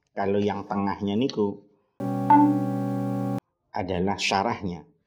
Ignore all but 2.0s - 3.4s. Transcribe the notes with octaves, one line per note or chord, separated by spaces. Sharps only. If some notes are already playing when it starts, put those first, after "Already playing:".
Already playing: B2 G3 C#4 G4
D4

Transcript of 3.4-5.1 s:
adalah syarahnya